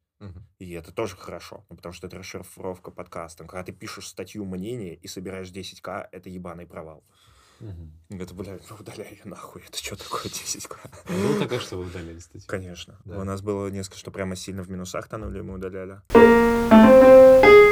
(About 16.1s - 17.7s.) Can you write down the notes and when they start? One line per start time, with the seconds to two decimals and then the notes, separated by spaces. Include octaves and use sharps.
16.15 A#3
16.71 A3
16.83 C4
17.01 C4
17.43 G#4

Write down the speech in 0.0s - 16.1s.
Мгм. И это тоже хорошо, ну, потому что это расшифровка подкаста. Когда ты пишешь статью мнение и собираешь 10к, это ебаный провал. Мгм. Это, блядь, ну удаляй ее нахуй. Это что такое 10к? Было такое, что вы удалили статью? Конечно. Да. У нас было несколько, что прямо сильно в минусах тонули, мы удаляли.